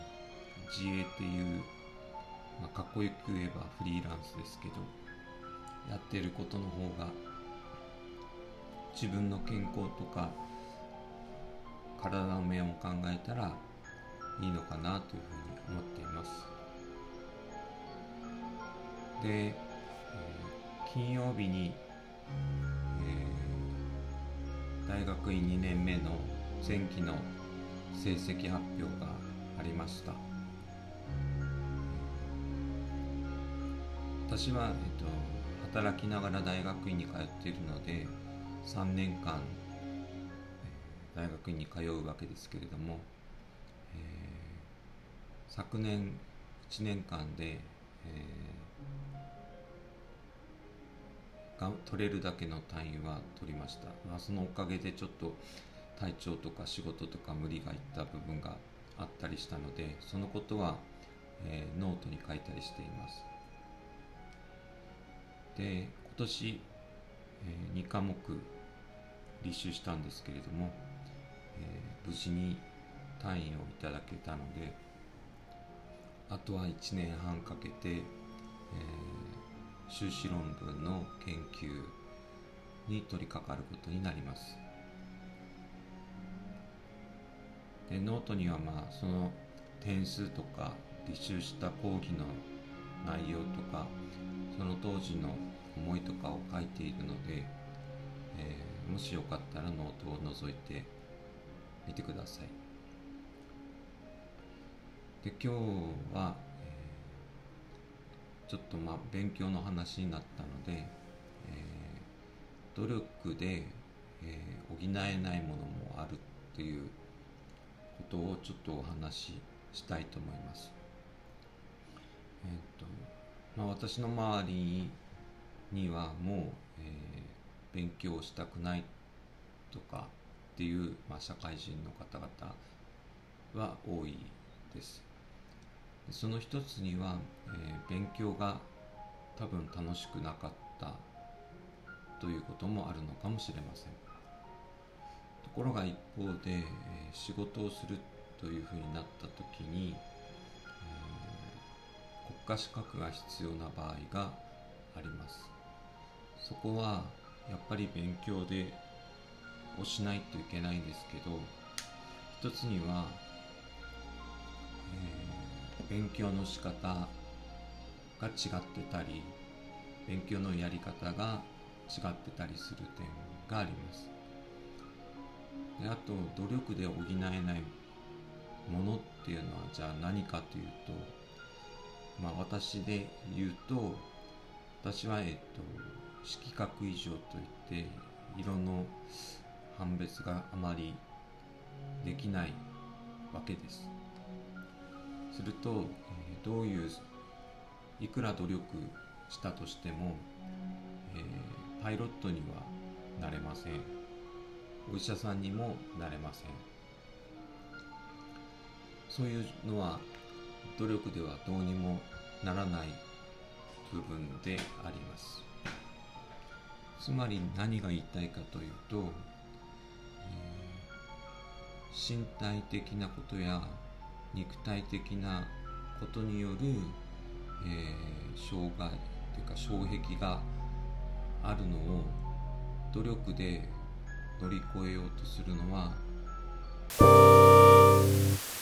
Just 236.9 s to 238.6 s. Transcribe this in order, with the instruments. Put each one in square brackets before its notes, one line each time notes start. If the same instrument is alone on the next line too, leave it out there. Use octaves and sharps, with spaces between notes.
[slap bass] G2 C3 [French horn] A#4 [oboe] D5